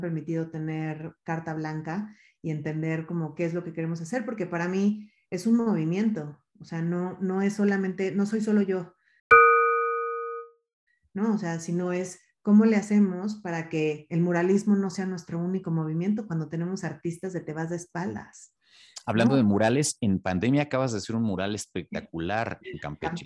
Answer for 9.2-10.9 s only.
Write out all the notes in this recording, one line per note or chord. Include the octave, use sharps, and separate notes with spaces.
A#4 D#6 F#6 D7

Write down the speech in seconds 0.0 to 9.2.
permitido tener carta blanca y entender como qué es lo que queremos hacer, porque para mí es un movimiento, o sea, no, no es solamente, no soy solo yo,